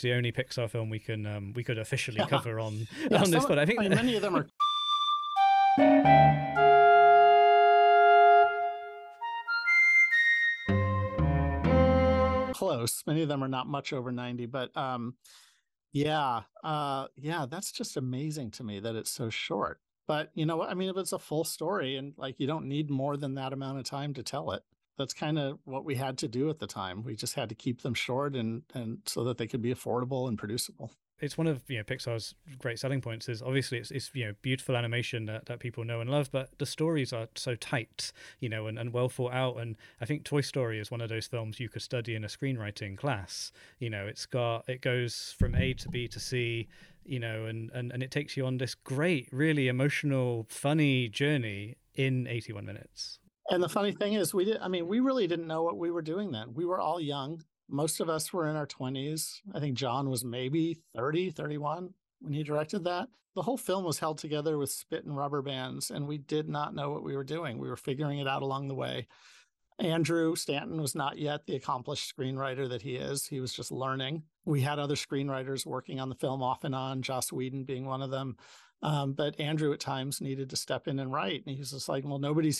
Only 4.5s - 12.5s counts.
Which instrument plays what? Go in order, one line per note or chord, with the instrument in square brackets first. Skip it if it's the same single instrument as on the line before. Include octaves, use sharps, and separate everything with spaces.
[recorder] D6
G5
[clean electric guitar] C#4 D5 D#5 [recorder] F#5
[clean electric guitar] D2 G5 [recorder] E5
[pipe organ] G#4 F5
[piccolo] A#5
F6
C7
A#6
[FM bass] G2 [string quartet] C5
[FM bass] D#2 [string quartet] C#3
[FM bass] E2 [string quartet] G#3 C4 C6